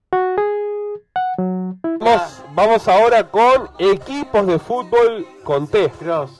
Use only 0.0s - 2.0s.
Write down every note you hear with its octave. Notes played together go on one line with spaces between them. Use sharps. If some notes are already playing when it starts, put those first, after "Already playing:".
F#4
G#4
F#5
F#3
E4